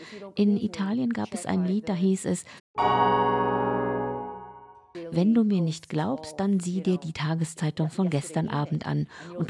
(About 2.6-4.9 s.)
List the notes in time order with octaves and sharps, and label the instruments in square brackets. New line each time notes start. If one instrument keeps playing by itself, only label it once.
[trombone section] B1 G2 G#4 [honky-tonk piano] F#5 A#5 C#6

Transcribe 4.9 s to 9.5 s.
wenn du mir nicht glaubst, dann sieh dir die Tageszeitung von gestern Abend an und